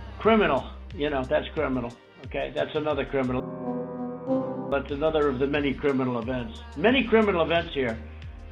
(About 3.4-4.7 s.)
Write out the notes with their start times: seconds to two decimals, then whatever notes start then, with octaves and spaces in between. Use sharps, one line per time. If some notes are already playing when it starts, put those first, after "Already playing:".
Already playing: E2 B2 G3 C4
3.63 B3
3.96 B3
4.27 C3 E3 G3 B3 C4 D4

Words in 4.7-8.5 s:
That's another of the many criminal events. Many criminal events here.